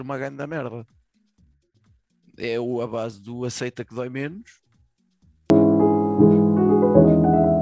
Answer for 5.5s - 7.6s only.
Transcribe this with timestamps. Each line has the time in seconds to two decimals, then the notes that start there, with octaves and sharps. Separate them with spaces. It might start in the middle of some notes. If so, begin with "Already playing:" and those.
Already playing: G#2 E3 G#3 C#4 E4
5.79 G#4
6.17 G#2 E3 G#3
6.56 F#4
6.69 G#4
6.82 B4
6.95 E2 D#3 G#3 C#4 E4 C#5
7.04 D#5
7.24 F#5
7.33 E5
7.44 E5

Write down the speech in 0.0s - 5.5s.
uma grande merda. É a base do aceita que dói menos.